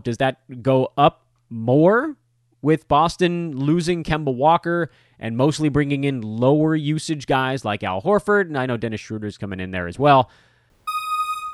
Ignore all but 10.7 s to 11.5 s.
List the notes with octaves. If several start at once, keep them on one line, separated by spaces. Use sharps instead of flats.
D#6